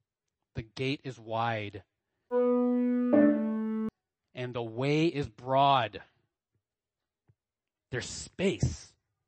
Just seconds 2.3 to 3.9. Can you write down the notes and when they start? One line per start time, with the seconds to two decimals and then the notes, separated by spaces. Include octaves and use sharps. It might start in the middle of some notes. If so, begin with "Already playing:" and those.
Already playing: B3
3.13 A3 D4